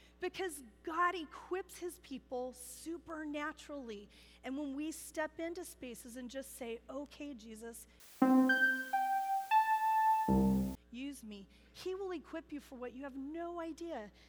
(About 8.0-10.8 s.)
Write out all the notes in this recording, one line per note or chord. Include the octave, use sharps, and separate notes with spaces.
C4
G6
G5
A5
C2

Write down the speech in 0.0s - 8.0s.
because God equips his people supernaturally. And when we step into spaces and just say, okay, Jesus,